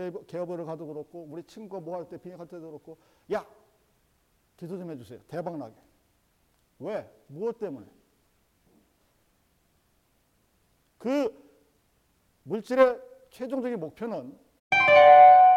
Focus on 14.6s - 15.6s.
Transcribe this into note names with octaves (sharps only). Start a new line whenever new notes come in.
G5
C6
D5
F#5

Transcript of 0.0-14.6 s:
개업을 가도 그렇고 우리 친구가 뭐 할때 빙의할 때도 그렇고 야 기도 좀 해주세요. 대박 나게. 왜? 무엇 때문에? 그 물질의 최종적인 목표는